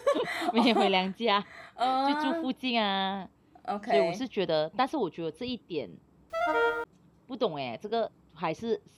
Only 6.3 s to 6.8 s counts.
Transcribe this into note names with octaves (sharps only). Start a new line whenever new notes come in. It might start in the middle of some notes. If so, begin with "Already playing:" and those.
E5
F5
D#4
A#4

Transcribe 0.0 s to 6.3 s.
每天回娘家，嗯就住附近啊。OK，所以我是觉得，但是我觉得这一点